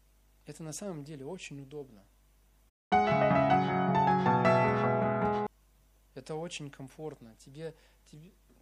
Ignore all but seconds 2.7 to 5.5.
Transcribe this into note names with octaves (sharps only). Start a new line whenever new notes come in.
G#3 F#5
C#3 E5
D#5
C#3 E5
F#3 F#5
F#3
C#3
A5
F#3 G#5
B2 A5
B2 E5
G#3
B2
G#3
G#3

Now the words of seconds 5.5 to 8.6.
Это очень комфортно. Тебе, тебе,